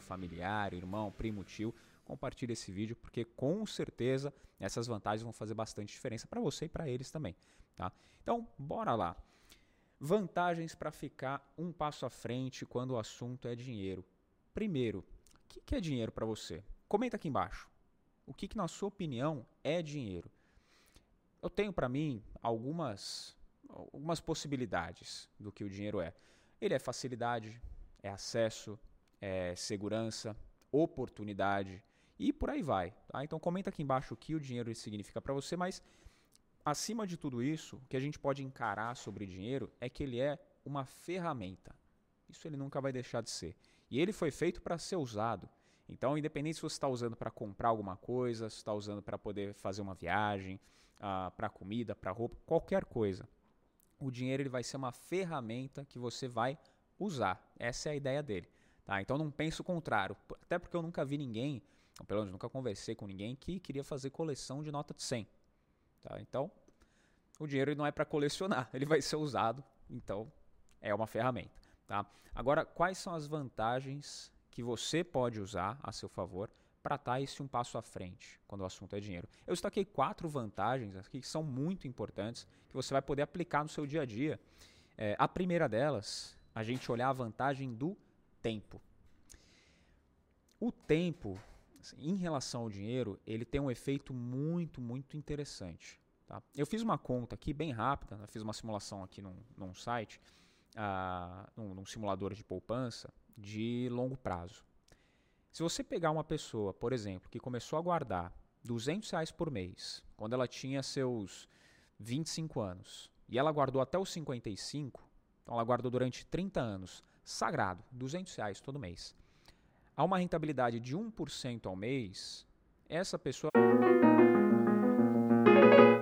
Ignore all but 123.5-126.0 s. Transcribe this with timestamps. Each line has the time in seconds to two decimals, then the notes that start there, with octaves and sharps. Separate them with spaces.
123.55 A#2 F#4 A#4
123.71 B3
123.82 F#4
123.86 B3 F4
124.02 A#2 D#4
124.18 B3 F4
124.35 G#3
124.50 A#2
124.67 G#3
124.82 B3
124.98 A#2
125.14 A#2
125.30 A#2
125.46 G#3 F4 G#4
125.56 C#5
125.61 A#2 G#4 B4
125.72 C#5
125.78 A#2 G#4 B4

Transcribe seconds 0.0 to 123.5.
familiar, irmão, primo, tio compartilhe esse vídeo, porque com certeza essas vantagens vão fazer bastante diferença para você e para eles também. Tá? Então, bora lá. Vantagens para ficar um passo à frente quando o assunto é dinheiro. Primeiro, o que é dinheiro para você? Comenta aqui embaixo. O que, que, na sua opinião, é dinheiro? Eu tenho para mim algumas, algumas possibilidades do que o dinheiro é. Ele é facilidade, é acesso, é segurança, oportunidade, e por aí vai. Tá? Então comenta aqui embaixo o que o dinheiro significa para você, mas acima de tudo isso, o que a gente pode encarar sobre dinheiro é que ele é uma ferramenta. Isso ele nunca vai deixar de ser. E ele foi feito para ser usado. Então, independente se você está usando para comprar alguma coisa, se está usando para poder fazer uma viagem, uh, para comida, para roupa, qualquer coisa, o dinheiro ele vai ser uma ferramenta que você vai usar. Essa é a ideia dele. Tá? Então, não pense o contrário. Até porque eu nunca vi ninguém pelo menos nunca conversei com ninguém que queria fazer coleção de nota de 100. Tá? Então, o dinheiro não é para colecionar, ele vai ser usado, então é uma ferramenta. Tá? Agora, quais são as vantagens que você pode usar a seu favor para estar esse um passo à frente quando o assunto é dinheiro? Eu destaquei quatro vantagens aqui que são muito importantes que você vai poder aplicar no seu dia a dia. É, a primeira delas, a gente olhar a vantagem do tempo. O tempo em relação ao dinheiro, ele tem um efeito muito, muito interessante. Tá? Eu fiz uma conta aqui bem rápida, né? fiz uma simulação aqui num, num site, uh, num, num simulador de poupança de longo prazo. Se você pegar uma pessoa, por exemplo, que começou a guardar 200 reais por mês, quando ela tinha seus 25 anos, e ela guardou até os 55, então ela guardou durante 30 anos, sagrado, 200 reais todo mês a uma rentabilidade de 1% ao mês, essa pessoa